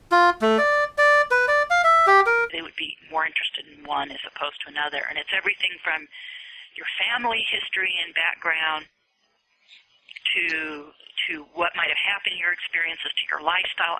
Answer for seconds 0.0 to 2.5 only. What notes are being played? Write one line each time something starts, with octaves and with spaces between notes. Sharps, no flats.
F4
A3
D5
D5
B4
D5
F5
E5
G4
A#4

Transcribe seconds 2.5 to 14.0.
they would be more interested in one as opposed to another. And it's everything from your family history and background to to what might have happened, your experiences, to your lifestyle.